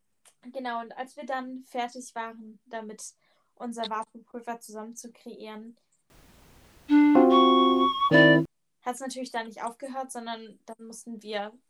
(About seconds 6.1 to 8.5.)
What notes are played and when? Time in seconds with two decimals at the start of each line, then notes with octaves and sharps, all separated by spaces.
6.89 D4
7.15 C4 F4 F#4
7.30 C#6
8.11 D#3 C4 E4 D5